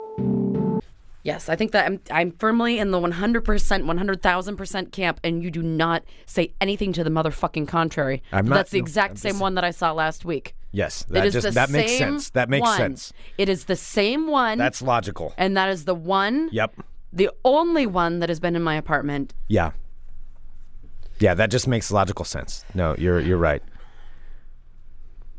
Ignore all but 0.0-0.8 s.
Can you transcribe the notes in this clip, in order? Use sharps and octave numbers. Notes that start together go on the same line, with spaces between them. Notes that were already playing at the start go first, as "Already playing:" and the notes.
Already playing: A4
C3 G3 A#3
D#3 F#3 A3 C4 A4